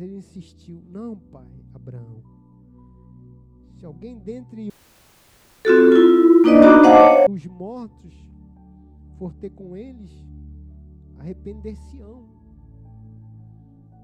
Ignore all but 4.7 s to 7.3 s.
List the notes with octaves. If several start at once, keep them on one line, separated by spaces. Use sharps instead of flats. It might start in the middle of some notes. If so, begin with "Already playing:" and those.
C4 F4 F#4 A4
E4 F4
A#3 D4 D#4 B4 D5 D#5
B3 D4 D#4 F#4 A#5 D6
C5 D#5 F5 F#5 A5 D6
C#5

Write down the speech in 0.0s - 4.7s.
ele insistiu: Não, pai Abraão. Se alguém dentre